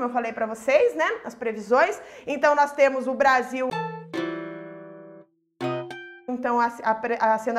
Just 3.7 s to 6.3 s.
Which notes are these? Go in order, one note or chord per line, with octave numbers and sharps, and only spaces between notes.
E3 A4 A#4 A5
E3 F#3 G3 E4 F4 C5
C3 F4 B4 D#5 F#5
G5